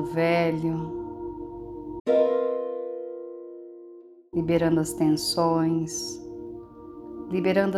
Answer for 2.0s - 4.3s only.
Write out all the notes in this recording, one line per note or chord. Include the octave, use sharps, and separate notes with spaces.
C4 F4 A#4 B4 D#5 F5